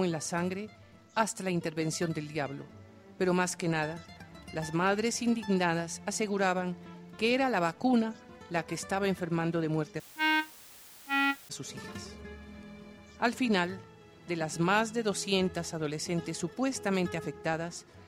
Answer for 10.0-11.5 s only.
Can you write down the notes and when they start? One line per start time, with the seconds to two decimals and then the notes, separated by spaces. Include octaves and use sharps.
10.18 D#4
11.09 C#4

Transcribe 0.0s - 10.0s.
en la sangre hasta la intervención del diablo. Pero más que nada, las madres indignadas aseguraban que era la vacuna la que estaba enfermando de muerte